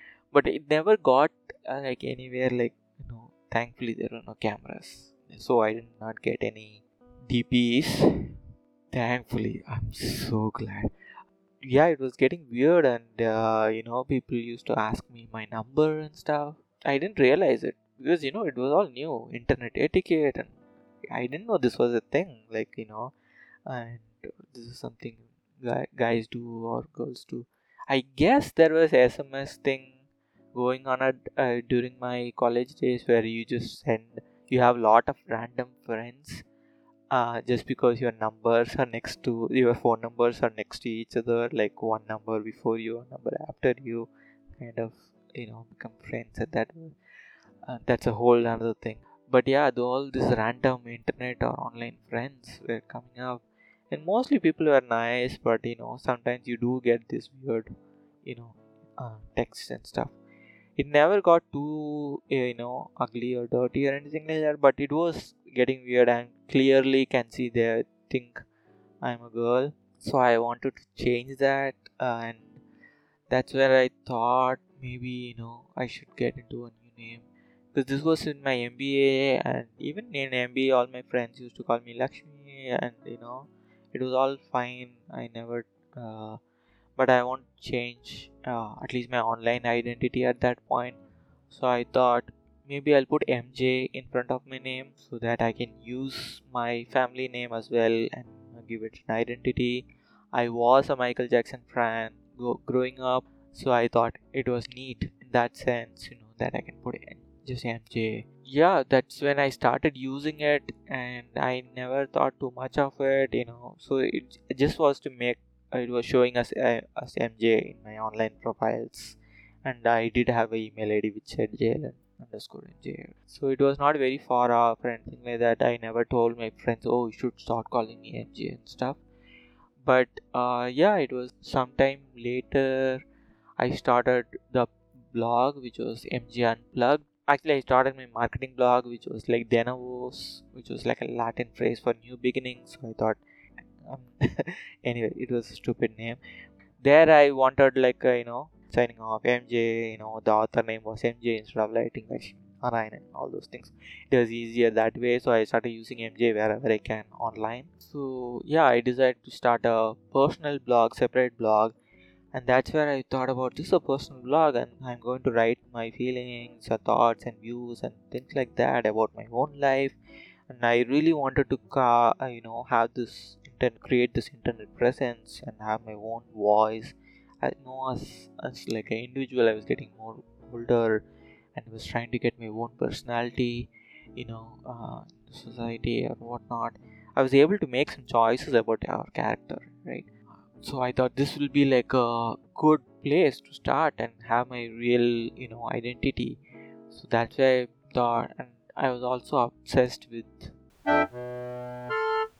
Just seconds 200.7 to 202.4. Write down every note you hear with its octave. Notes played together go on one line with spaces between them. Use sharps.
F2 D4 E5 G5
B2
A4 C6 F6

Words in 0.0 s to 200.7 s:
but it never got uh, like anywhere. Like you know, thankfully there were no cameras, so I did not get any DPs. Thankfully, I'm so glad. Yeah, it was getting weird, and uh, you know, people used to ask me my number and stuff. I didn't realize it because you know it was all new. Internet etiquette and i didn't know this was a thing like you know. And this is something guys do or girls do. I guess there was sms thing going on at, uh, during my college days where you just send you have a lot of random friends uh, just because your numbers are next to your phone numbers are next to each other like one number before you one number after you kind of you know become friends at that uh, that's a whole other thing. But yeah all these random internet or online friends were coming up. And mostly people were nice but you know sometimes you do get this weird you know uh, text and stuff. It never got too you know ugly or dirty or anything like that but it was getting weird and clearly can see they think i'm a girl. So i wanted to change that uh, and that's where i thought maybe you know i should get into a new name because this was in my MBA and even in MBA all my friends used to call me Lakshmi and you know it was all fine. I never uh, but I want to change uh, at least my online identity at that point. So I thought maybe I'll put MJ in front of my name so that I can use my family name as well and give it an identity. I was a Michael Jackson fan growing up so I thought it was neat in that sense you know that I can put in Yeah, that's when I started using it, and I never thought too much of it, you know. So it, it just was to make it was showing us uh, as MJ in my online profiles, and I did have an email ID which said JLN underscore MJ. So it was not very far off or anything like that. I never told my friends, oh, you should start calling me MJ and stuff. But uh, yeah, it was sometime later I started the blog which was MJ Unplugged actually i started my marketing blog which was like denavos which was like a latin phrase for new beginnings so i thought um, anyway it was a stupid name there i wanted like uh, you know signing off mj you know the author name was mj instead of writing like Narayan and all those things. It was easier that way, so I started using MJ wherever I can online. So yeah, I decided to start a personal blog, separate blog, and that's where I thought about this a personal blog and I'm going to write my feelings or thoughts and views and things like that about my own life and I really wanted to uh, you know have this and create this internet presence and have my own voice. I know as, as like an individual, I was getting more older and was trying to get my own personality, you know, uh, society or whatnot. I was able to make some choices about our character, right? So I thought this will be like a good place to start and have my real, you know, identity. So that's why I thought, and I was also obsessed with